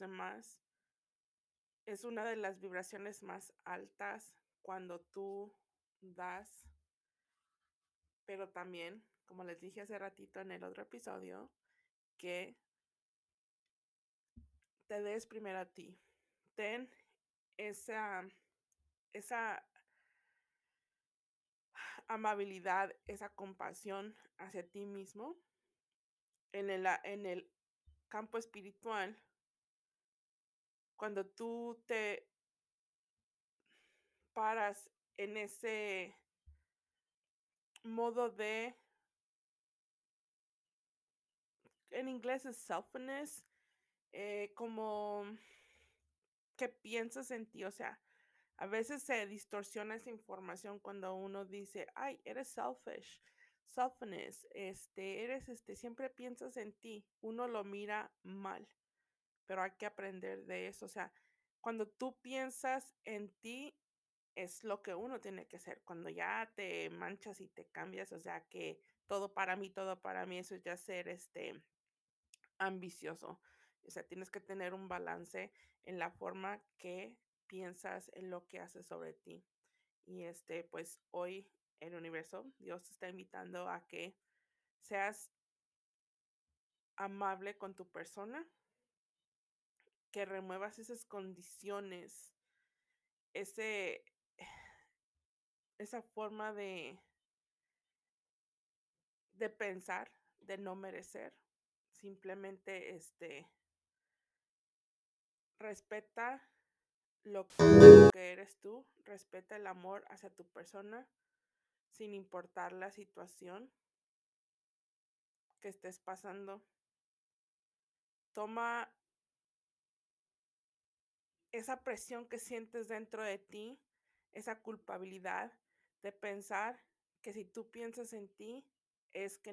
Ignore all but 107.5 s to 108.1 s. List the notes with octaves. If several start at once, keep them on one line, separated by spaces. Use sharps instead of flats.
E2
G2 A#2
C#3